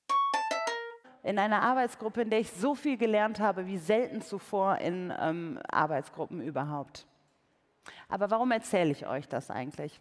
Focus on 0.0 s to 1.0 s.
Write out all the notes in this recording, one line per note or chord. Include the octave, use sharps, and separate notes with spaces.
C#6
A5
E5
A#4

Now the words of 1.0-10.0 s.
in einer Arbeitsgruppe, in der ich so viel gelernt habe wie selten zuvor in ähm, Arbeitsgruppen überhaupt. Aber warum erzähle ich euch das eigentlich?